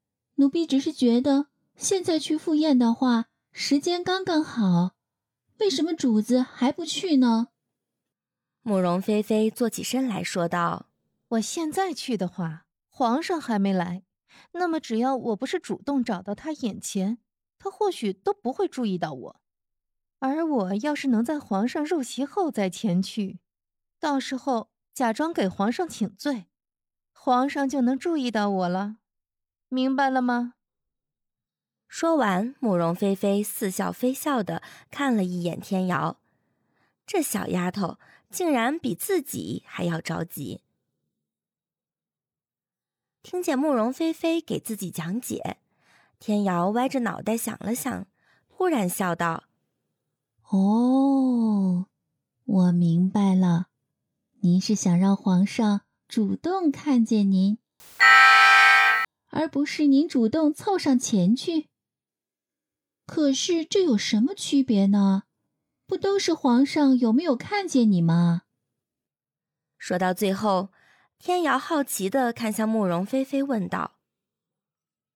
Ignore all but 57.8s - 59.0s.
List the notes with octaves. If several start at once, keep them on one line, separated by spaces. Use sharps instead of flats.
A3 B3 G5 E6 A#6 B6